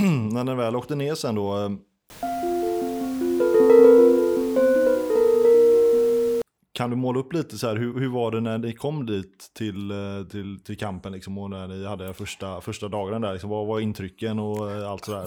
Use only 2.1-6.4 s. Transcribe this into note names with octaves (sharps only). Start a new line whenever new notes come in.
C4 F5
F4
A4
C4
C4
F4
A4 B4
A4
C4
A#4
C4
B4
F4
A4
C4
B3 C5
D#4
B4
F#4
A4
B3 A#4
B3
A#4
D#4
F#4
B3
B3